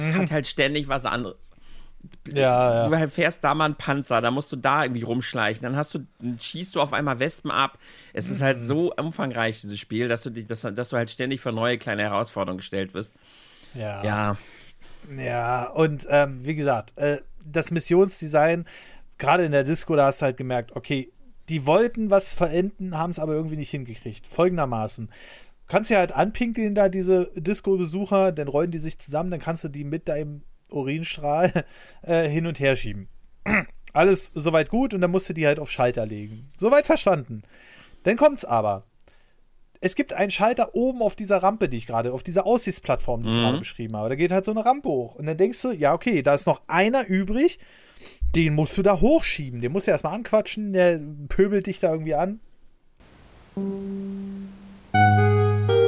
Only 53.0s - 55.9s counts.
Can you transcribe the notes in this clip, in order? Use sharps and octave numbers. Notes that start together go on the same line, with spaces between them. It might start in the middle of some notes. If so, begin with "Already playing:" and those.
G3
G#2 F#5
G#4
G4 A#4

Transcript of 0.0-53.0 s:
es hat halt ständig was anderes ja, ja. du fährst da mal einen Panzer, da musst du da irgendwie rumschleichen, dann hast du, schießt du auf einmal Wespen ab. Es ist halt so umfangreich, dieses Spiel, dass du, dich, dass, dass du halt ständig vor neue kleine Herausforderungen gestellt wirst. Ja. Ja, ja und ähm, wie gesagt, äh, das Missionsdesign, gerade in der Disco, da hast du halt gemerkt, okay, die wollten was verenden, haben es aber irgendwie nicht hingekriegt. Folgendermaßen. Du kannst ja halt anpinkeln da diese Disco-Besucher, dann rollen die sich zusammen, dann kannst du die mit deinem Urinstrahl äh, hin und her schieben. Alles soweit gut und dann musste die halt auf Schalter legen. Soweit verstanden. Dann kommt's aber. Es gibt einen Schalter oben auf dieser Rampe, die ich gerade, auf dieser Aussichtsplattform, die ich mhm. gerade beschrieben habe. Da geht halt so eine Rampe hoch. Und dann denkst du, ja, okay, da ist noch einer übrig, den musst du da hochschieben. Den musst du erstmal anquatschen, der pöbelt dich da irgendwie an.